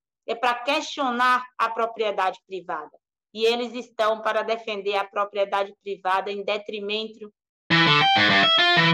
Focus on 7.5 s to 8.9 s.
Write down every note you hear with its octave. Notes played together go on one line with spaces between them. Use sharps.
E3
D3
G5
G#2
G2
E5
F4
E3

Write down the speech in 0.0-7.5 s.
é para questionar a propriedade privada. E eles estão para defender a propriedade privada em detrimento